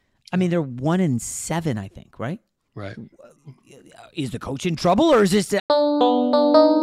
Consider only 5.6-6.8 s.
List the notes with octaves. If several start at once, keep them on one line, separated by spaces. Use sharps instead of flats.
D4
B3
D4
D#4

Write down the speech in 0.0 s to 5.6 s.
I mean, they're one in seven, I think, right? Right. Is the coach in trouble, or is this?